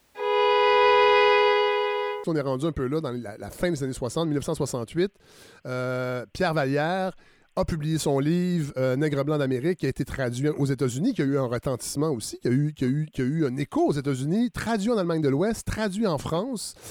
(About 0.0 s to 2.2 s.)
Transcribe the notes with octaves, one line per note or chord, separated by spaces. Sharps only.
G#4 B4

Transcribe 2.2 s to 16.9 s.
qu'on est rendu un peu là dans la, la fin des années 60, 1968. Pierre Vallière a publié son livre euh, Nègre blanc d'Amérique qui a été traduit aux États-Unis, qui a eu un retentissement aussi, qui a eu, qui a eu, qui a eu un écho aux États-Unis, traduit en Allemagne de l'Ouest, traduit en France,